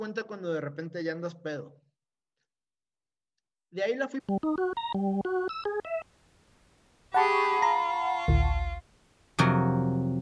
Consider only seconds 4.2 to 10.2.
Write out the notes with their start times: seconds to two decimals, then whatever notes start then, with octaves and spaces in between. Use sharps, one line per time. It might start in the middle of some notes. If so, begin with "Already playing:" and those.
4.29 G3
4.43 D#4
4.58 F#4
4.77 A#5
4.94 G3
5.25 F#4
5.49 E6
5.65 G#4
5.85 E5
7.14 G4 G#4 F#5 A5 B5 C#6
7.62 F4 A#5
8.28 A1 D2
9.39 F2 C3 F#3 A#4